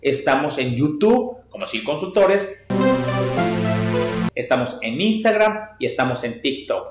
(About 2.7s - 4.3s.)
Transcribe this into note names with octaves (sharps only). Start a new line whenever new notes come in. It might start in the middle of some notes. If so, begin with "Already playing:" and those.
Already playing: B2 G3 C4
C5
D5
A2 F3 A3 F5
E5
B4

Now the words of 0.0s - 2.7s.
Estamos en YouTube como Sil Consultores.